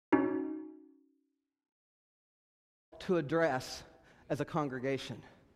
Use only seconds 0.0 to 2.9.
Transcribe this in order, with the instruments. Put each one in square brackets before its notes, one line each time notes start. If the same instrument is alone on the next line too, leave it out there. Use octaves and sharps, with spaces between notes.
[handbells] C#4 D#4 F#4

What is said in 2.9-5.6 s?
to address as a congregation,